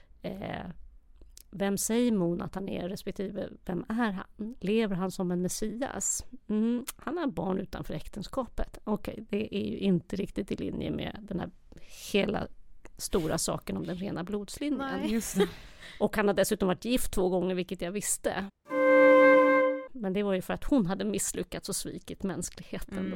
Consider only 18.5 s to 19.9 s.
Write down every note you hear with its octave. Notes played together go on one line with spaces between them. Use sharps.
D4 C5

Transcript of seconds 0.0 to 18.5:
eh, vem säger Mon att han är respektive vem är han? Lever han som en Messias? Mm, han har barn utanför äktenskapet. Okej, det är ju inte riktigt i linje med den här hela stora saken om den rena blodslinjen. Nej. Just det. Och han har dessutom varit gift två gånger, vilket jag visste.